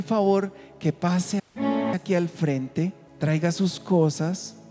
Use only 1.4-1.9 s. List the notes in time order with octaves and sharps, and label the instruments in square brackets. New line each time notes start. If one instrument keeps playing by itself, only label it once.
[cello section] A#2 A3 C#4